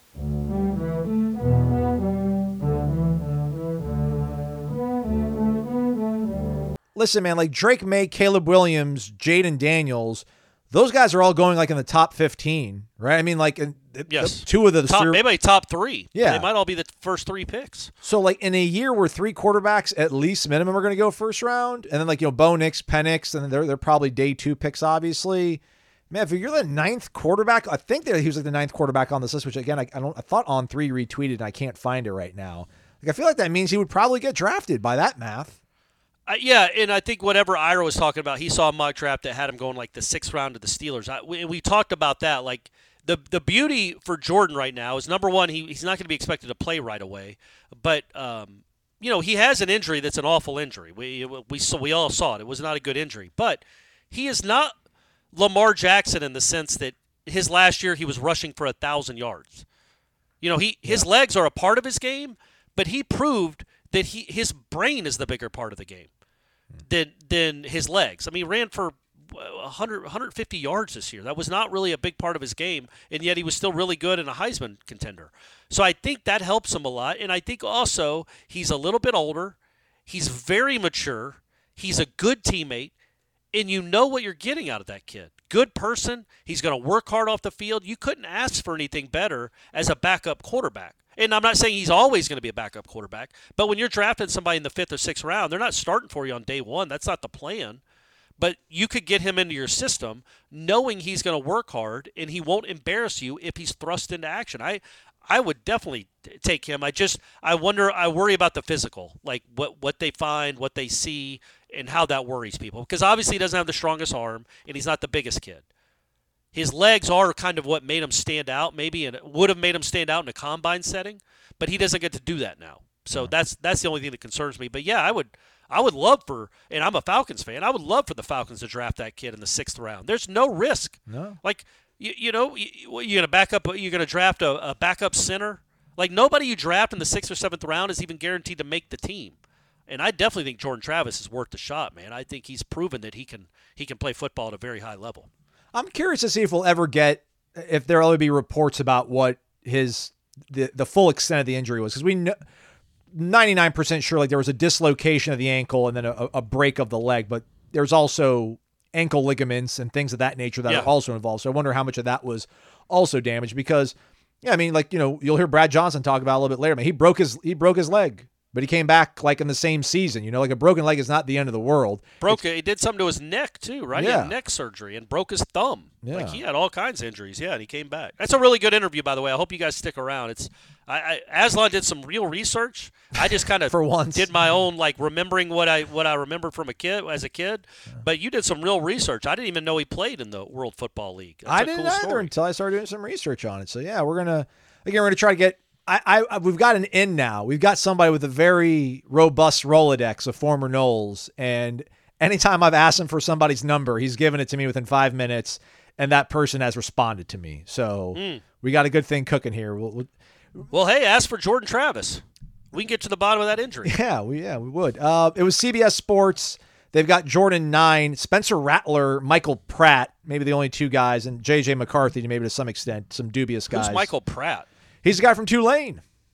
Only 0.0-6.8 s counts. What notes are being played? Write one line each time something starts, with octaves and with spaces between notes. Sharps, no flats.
D2
G3
E3
A3
E2 B2 B3
B3
G3
D2 D3
E3
D3
E3
D2 D3
B3
D2 A3
A3
B3
A3
D2 G3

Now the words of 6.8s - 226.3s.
listen, man, like Drake Maye, Caleb Williams, Jayden Daniels, those guys are all going like in the top 15, right? I mean, like Yes. two of the Top, maybe top three. Yeah. They might all be the first three picks. So like in a year where three quarterbacks at least minimum are going to go first round, and then like you know Bo Nix, Penix, and they're they're probably day two picks, obviously. Man, if you're the ninth quarterback, I think that he was like the ninth quarterback on this list, which again I, I don't I thought on three retweeted and I can't find it right now. Like I feel like that means he would probably get drafted by that math. Uh, yeah, and I think whatever Ira was talking about, he saw a mock draft that had him going like the sixth round to the Steelers. I, we, we talked about that. Like the the beauty for Jordan right now is number one, he, he's not going to be expected to play right away, but um, you know he has an injury that's an awful injury. We we so we all saw it. It was not a good injury, but he is not Lamar Jackson in the sense that his last year he was rushing for a thousand yards. You know, he his legs are a part of his game, but he proved that he his brain is the bigger part of the game than than his legs. I mean, he ran for uh, 100 150 yards this year. That was not really a big part of his game, and yet he was still really good and a Heisman contender. So I think that helps him a lot, and I think also he's a little bit older. He's very mature. He's a good teammate, and you know what you're getting out of that kid. Good person. He's going to work hard off the field. You couldn't ask for anything better as a backup quarterback. And I'm not saying he's always going to be a backup quarterback, but when you're drafting somebody in the fifth or sixth round, they're not starting for you on day one. That's not the plan. But you could get him into your system knowing he's going to work hard and he won't embarrass you if he's thrust into action. I I would definitely take him. I just I wonder I worry about the physical, like what what they find, what they see and how that worries people because obviously he doesn't have the strongest arm and he's not the biggest kid. His legs are kind of what made him stand out, maybe, and would have made him stand out in a combine setting, but he doesn't get to do that now. So that's that's the only thing that concerns me. But yeah, I would I would love for, and I'm a Falcons fan. I would love for the Falcons to draft that kid in the sixth round. There's no risk. No. Like you, you know, you, you're gonna back up. You're gonna draft a, a backup center. Like nobody you draft in the sixth or seventh round is even guaranteed to make the team. And I definitely think Jordan Travis is worth the shot, man. I think he's proven that he can he can play football at a very high level. I'm curious to see if we'll ever get if there'll ever be reports about what his the the full extent of the injury was because we know 99% sure like there was a dislocation of the ankle and then a, a break of the leg, but there's also ankle ligaments and things of that nature that Yeah. are also involved. So I wonder how much of that was also damaged because yeah, I mean like you know you'll hear Brad Johnson talk about it a little bit later. Man, he broke his he broke his leg, but he came back like in the same season. You know, like a broken leg is not the end of the world. Broke it. He did something to his neck too, right? He Yeah. had neck surgery and broke his thumb. Yeah. Like he had all kinds of injuries. Yeah, and he came back. That's a really good interview, by the way. I hope you guys stick around. It's I, I Aslan did some real research. I just kind of For once. did my own like remembering what I what I remembered from a kid as a kid. But you did some real research. I didn't even know he played in the World Football League. That's I didn't cool either story. until I started doing some research on it. So yeah, we're gonna again we're gonna try to get. I, I we've got an in now. We've got somebody with a very robust Rolodex of former Noles, and anytime I've asked him for somebody's number, he's given it to me within five minutes, and that person has responded to me. So Hmm. we got a good thing cooking here. We'll, we'll- Well, hey, ask for Jordan Travis. We can get to the bottom of that injury. yeah, we yeah we would. Uh, it was CBS Sports. They've got Jordan Nine, Spencer Rattler, Michael Pratt, maybe the only two guys, and JJ McCarthy, maybe to some extent, some dubious guys. Who's Michael Pratt? He's the guy from Tulane.